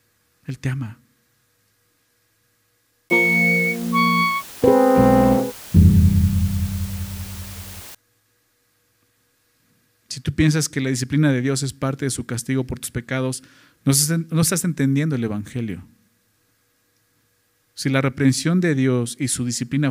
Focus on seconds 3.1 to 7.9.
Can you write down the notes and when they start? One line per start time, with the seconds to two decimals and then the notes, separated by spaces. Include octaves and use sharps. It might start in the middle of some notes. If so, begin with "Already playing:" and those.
3.11 F3 A#3 C#7
3.93 C#6
4.64 C4 G#4 B4
4.98 B1 B2 G#3
5.74 F1 E2 G2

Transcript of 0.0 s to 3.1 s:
Él te ama.